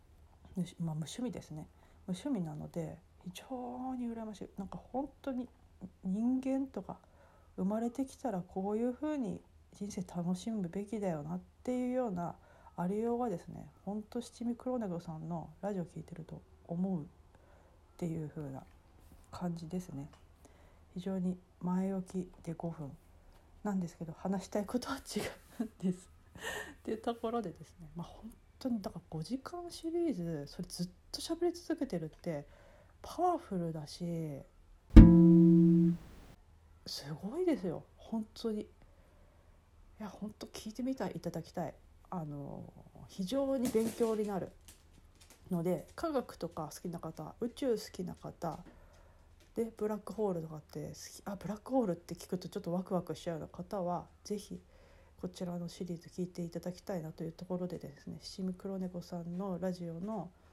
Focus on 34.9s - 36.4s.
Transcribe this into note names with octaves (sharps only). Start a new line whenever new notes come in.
F3 E4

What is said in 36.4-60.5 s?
すごいですよ。本当に。いや本当聞いてみたいいただきたい。あの非常に勉強になる。ので科学とか好きな方宇宙好きな方でブラックホールとかって好きあブラックホールって聞くとちょっとワクワクしちゃうような方は是非こちらのシリーズ聞いていただきたいなというところでですね七味黒猫さんのラジオの